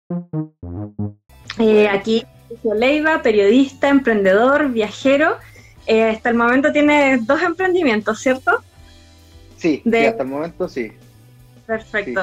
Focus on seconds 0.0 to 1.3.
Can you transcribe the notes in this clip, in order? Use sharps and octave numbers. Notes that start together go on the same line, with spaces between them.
F3
D#3
F2
G#2
G#2